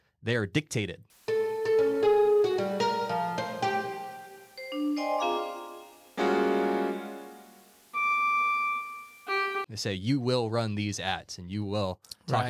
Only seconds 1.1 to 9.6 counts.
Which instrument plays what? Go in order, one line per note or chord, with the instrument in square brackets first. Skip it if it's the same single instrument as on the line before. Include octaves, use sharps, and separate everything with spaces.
[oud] A4
A4
C#4
G#4
F#4
G3
A#4
F3
C5
G4
[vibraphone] C5
D4
C5 D5 D#5 G5 G#5 C6
C4 F4 G#4 F5 A#5 D6
[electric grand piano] G3 G#3 A#3 C#4 F4 F#4
[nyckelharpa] D6
G4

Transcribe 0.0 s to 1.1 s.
they are dictated.